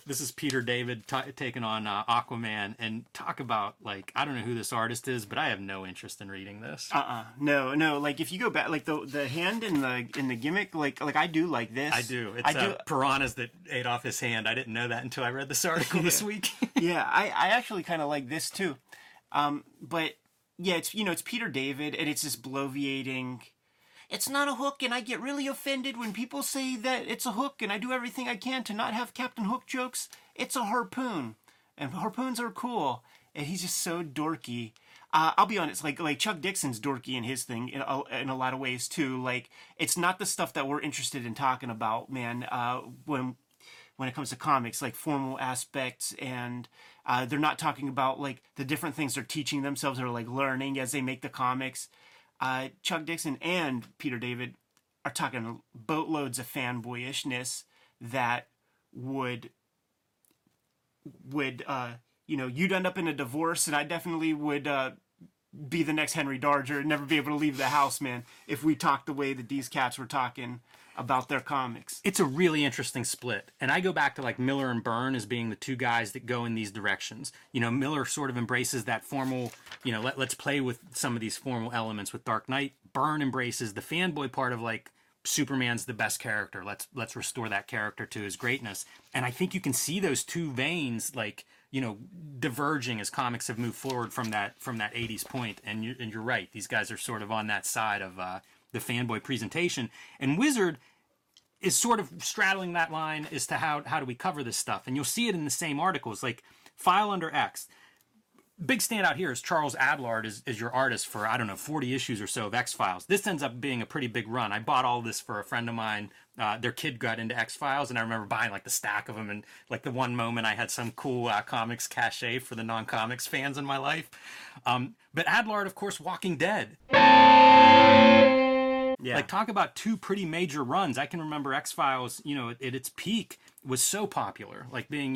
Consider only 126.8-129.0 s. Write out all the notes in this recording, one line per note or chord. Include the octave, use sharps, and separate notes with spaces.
C4 C#5 A5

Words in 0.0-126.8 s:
This is Peter David t- taking on uh, Aquaman, and talk about like I don't know who this artist is, but I have no interest in reading this. Uh-uh. No, no. Like if you go back, like the the hand in the in the gimmick, like like I do like this. I do. It's I do. uh, piranhas that ate off his hand. I didn't know that until I read this article this week. yeah, I, I actually kind of like this too. Um, but yeah, it's you know it's Peter David, and it's this bloviating. It's not a hook, and I get really offended when people say that it's a hook, and I do everything I can to not have Captain Hook jokes. It's a harpoon, and harpoons are cool, and he's just so dorky. Uh, I'll be honest, like like Chuck Dixon's dorky in his thing in a, in a lot of ways too. Like it's not the stuff that we're interested in talking about, man. Uh, when when it comes to comics, like formal aspects, and uh, they're not talking about like the different things they're teaching themselves or like learning as they make the comics. Uh, Chuck Dixon and Peter David are talking boatloads of fanboyishness that would would uh, you know you'd end up in a divorce, and I definitely would uh, be the next Henry Darger and never be able to leave the house, man. If we talk the way that these cats were talking about their comics. it's a really interesting split. And I go back to like Miller and Byrne as being the two guys that go in these directions. You know, Miller sort of embraces that formal, you know, let, let's play with some of these formal elements with Dark Knight. Byrne embraces the fanboy part of like Superman's the best character. Let's let's restore that character to his greatness. And I think you can see those two veins like, you know, diverging as comics have moved forward from that from that 80s. And you and you're right. These guys are sort of on that side of uh the fanboy presentation. And Wizard is sort of straddling that line as to how how do we cover this stuff and you'll see it in the same articles like file under x big standout here is charles adlard is, is your artist for i don't know 40 issues or so of x-files. This ends up being a pretty big run. I bought all this for a friend of mine uh, their kid got into x-files and i remember buying like the stack of them and like the one moment i had some cool uh, comics cachet for the non-comics fans in my life. Um, but adlard of course walking dead.